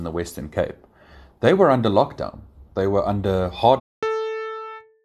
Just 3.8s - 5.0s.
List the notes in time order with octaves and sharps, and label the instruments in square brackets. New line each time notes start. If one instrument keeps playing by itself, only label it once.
[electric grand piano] A4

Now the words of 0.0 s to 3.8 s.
in the Western Cape, they were under lockdown. They were under hard